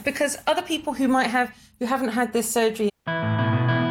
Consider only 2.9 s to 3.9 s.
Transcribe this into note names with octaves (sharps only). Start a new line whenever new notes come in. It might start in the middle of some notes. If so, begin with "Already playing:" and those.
E3 E4
A2
B2 E4
B2
E3 E4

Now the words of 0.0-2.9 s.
Because other people who might have who haven't had this surgery